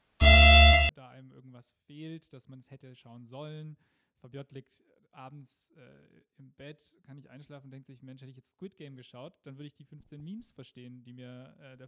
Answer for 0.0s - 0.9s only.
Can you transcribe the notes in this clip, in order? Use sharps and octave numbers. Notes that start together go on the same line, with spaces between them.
D2 E5 F5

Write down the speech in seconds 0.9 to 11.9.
da einem irgendwas fehlt, dass man es hätte schauen sollen. Fabiot liegt abends äh, im Bett, kann nicht einschlafen und denkt sich, Mensch, hätte ich jetzt Squid Game geschaut, dann würde ich die 15 Memes verstehen, die mir äh, der